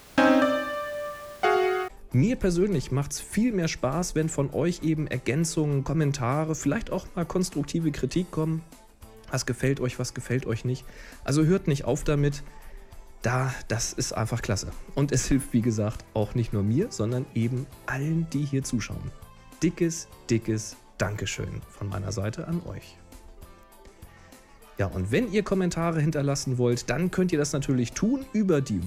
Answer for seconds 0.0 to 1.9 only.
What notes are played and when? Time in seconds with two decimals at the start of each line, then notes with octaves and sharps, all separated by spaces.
0.18 C4 C#4 D#4 G#5 G6
0.42 D5
1.43 F#4 G#4 F5 F#5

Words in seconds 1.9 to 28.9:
Mir persönlich macht es viel mehr Spaß, wenn von euch eben Ergänzungen, Kommentare, vielleicht auch mal konstruktive Kritik kommen. Was gefällt euch, was gefällt euch nicht. Also hört nicht auf damit da, das ist einfach klasse. Und es hilft, wie gesagt, auch nicht nur mir, sondern eben allen, die hier zuschauen. Dickes, dickes Dankeschön von meiner Seite an euch. Ja, und wenn ihr Kommentare hinterlassen wollt, dann könnt ihr das natürlich tun über die